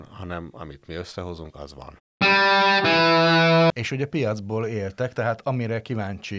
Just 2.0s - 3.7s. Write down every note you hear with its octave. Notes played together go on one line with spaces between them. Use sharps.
G3
E3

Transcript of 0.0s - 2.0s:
hanem amit mi összehozunk, az van.